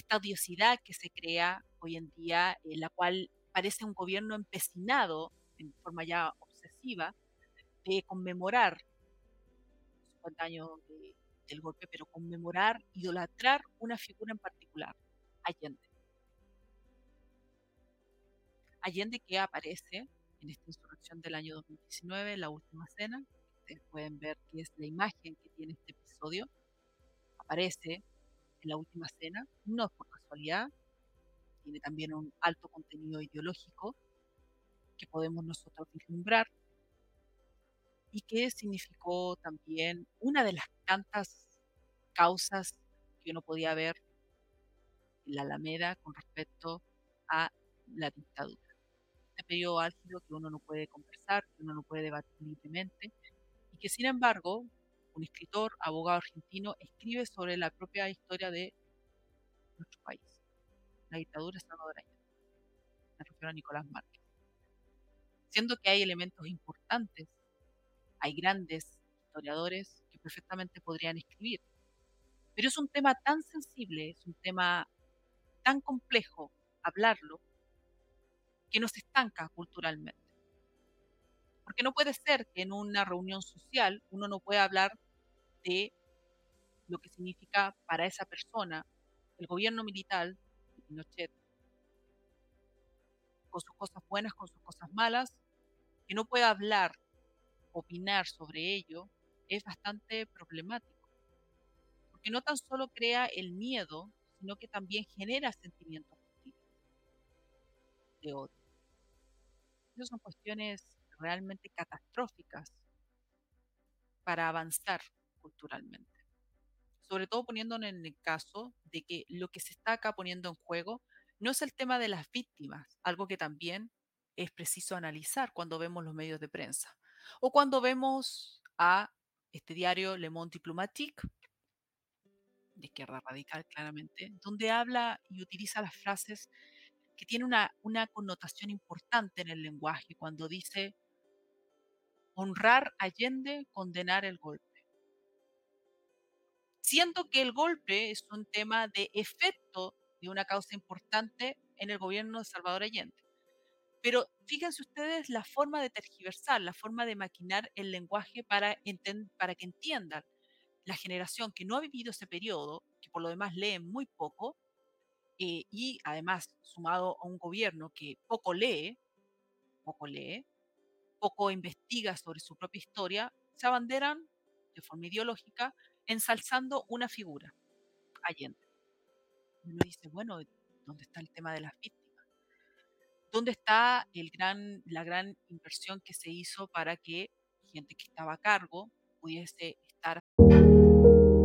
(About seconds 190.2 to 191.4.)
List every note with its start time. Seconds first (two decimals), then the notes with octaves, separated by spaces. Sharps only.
190.38 D#2 D#3 G3 A#4
190.61 G#4
191.04 A#4